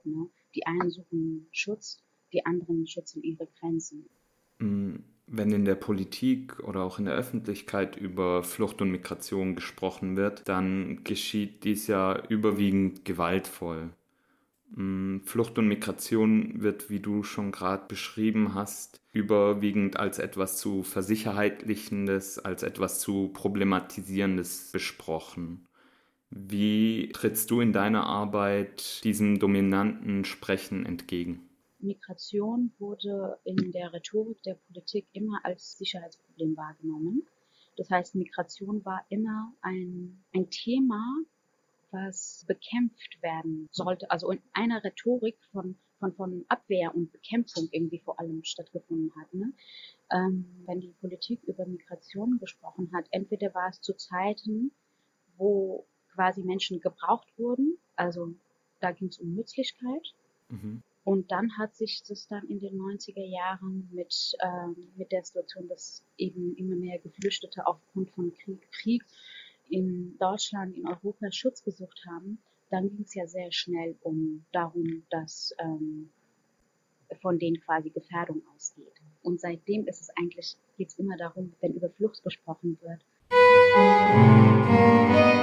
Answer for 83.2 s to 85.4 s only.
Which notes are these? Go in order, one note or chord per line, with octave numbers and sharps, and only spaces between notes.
B4
G3 G#4
A2 C3
G2 A#3
B3 D#5